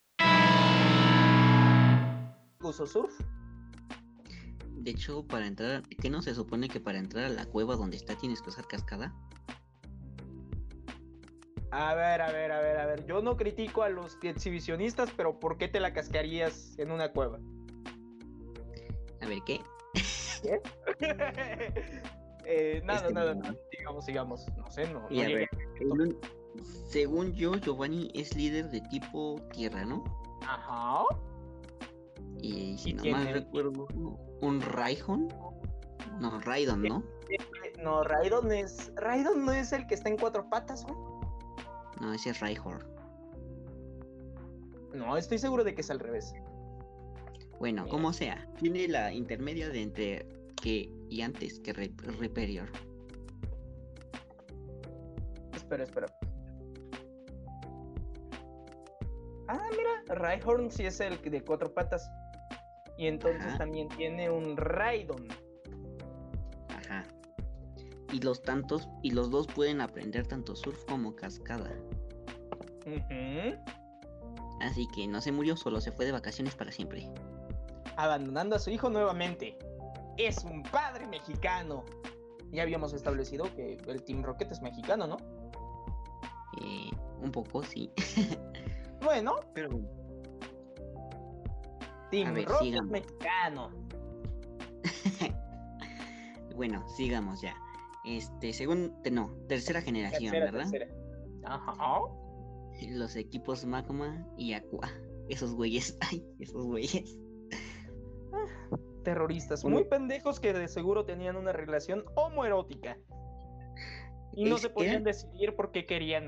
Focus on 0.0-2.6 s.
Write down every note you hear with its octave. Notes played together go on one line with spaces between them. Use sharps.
B1 E4